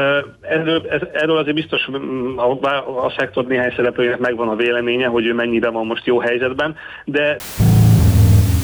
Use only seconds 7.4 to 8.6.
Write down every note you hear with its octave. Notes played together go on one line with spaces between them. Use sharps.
A2 E3 G3
E2 G#2